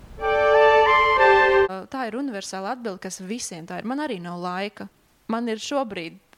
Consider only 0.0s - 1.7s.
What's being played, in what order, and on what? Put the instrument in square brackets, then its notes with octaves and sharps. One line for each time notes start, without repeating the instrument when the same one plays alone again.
[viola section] A4 D5 [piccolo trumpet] G5
[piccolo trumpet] A5
C6
[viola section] G4 C5 [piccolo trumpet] A5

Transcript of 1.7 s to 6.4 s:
tā ir universāla atbilde, kas visiem tā ir. Man arī nav laika. Man ir šobrīd